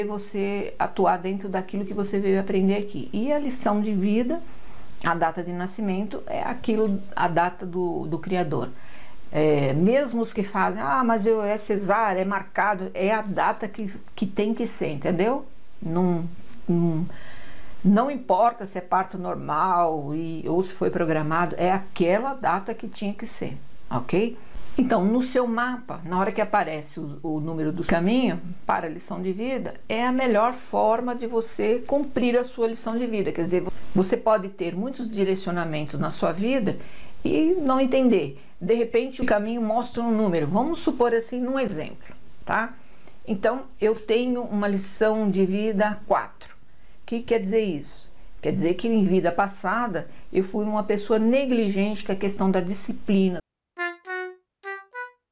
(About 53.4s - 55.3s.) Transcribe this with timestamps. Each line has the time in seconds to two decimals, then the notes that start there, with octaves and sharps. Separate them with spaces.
53.79 F4
54.07 F#4
54.65 G4
54.94 B4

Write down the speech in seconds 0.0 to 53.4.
você atuar dentro daquilo que você veio aprender aqui. E a lição de vida, a data de nascimento, é aquilo, a data do, do Criador. É, mesmo os que fazem, ah, mas eu, é cesárea, é marcado, é a data que, que tem que ser, entendeu? Não, não, não importa se é parto normal e, ou se foi programado, é aquela data que tinha que ser, ok? Então, no seu mapa, na hora que aparece o, o, número do caminho para a lição de vida, é a melhor forma de você cumprir a sua lição de vida. Quer dizer, você pode ter muitos direcionamentos na sua vida e não entender. De repente o caminho mostra um número. Vamos supor assim num exemplo, tá? Então eu tenho uma lição de vida 4. O que quer dizer isso? Quer dizer que em vida passada eu fui uma pessoa negligente com a questão da disciplina,